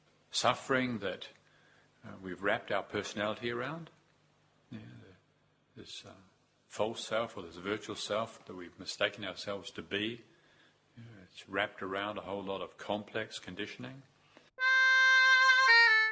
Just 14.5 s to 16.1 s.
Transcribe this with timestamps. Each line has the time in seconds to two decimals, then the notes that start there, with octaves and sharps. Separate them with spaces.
14.61 C5
15.68 A#4
15.87 A4